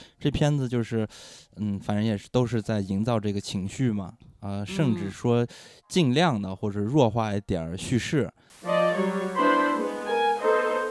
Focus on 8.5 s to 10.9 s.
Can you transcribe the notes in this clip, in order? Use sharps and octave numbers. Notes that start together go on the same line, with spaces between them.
F3 D5 D#5
F#3 G3 C#5
B3 D4 E4 C5 B5 C6
G#3 B3
A#4 G#5
B3 D#4 A4 C5 D#5